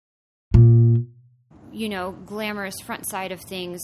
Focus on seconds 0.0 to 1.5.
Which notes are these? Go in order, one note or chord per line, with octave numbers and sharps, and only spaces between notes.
A#2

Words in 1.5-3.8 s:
you know, glamorous front side of things.